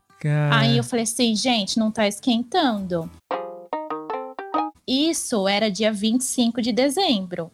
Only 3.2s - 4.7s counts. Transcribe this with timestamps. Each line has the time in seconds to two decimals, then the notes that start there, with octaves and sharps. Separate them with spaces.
3.31 F3 G3 G#4
3.73 D#4
3.90 D#3
4.10 C4 A4
4.39 G4
4.54 D#4 D#5 G#5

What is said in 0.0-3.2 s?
Cara, Aí eu falei assim, gente, não tá esquentando.